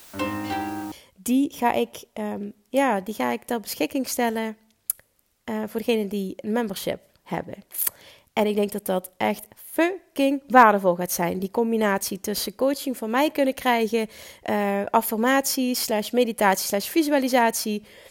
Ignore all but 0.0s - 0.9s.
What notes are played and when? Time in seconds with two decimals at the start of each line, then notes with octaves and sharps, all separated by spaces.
0.14 G2
0.19 G#2 C4
0.50 G#2 E4 G4